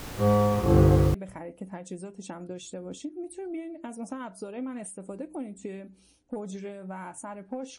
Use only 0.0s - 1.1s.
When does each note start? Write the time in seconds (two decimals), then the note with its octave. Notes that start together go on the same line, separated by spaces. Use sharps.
0.17 G#2
0.61 G1 C2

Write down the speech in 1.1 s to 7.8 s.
بخرید که تجهیزاتش هم داشته باشید می‌تونید بیاین از مثلا ابزارهای من استفاده کنید توی حجره و سر پاش